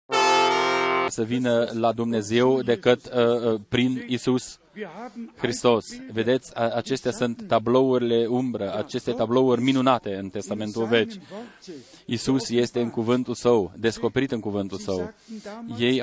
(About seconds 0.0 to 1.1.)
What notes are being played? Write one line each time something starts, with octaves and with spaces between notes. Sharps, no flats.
C3 F3 A4
A#4